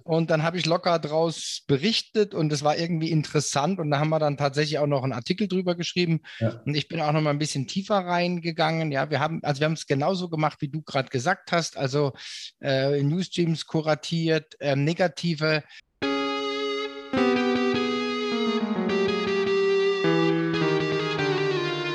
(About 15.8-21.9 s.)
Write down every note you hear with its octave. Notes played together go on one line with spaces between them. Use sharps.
C#4 G#4
C4
B3 G4
G4
G4
G#4
A#3
A3
G#3
F#3
G4
G#4
G4
G4
E3
G#4
D#3 G4
G4
G4
G#4
D3 G4
F#4
G4
F#4
F4